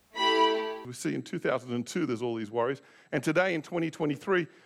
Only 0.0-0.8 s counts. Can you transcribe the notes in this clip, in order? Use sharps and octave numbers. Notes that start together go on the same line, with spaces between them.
A3 E4 G4 B5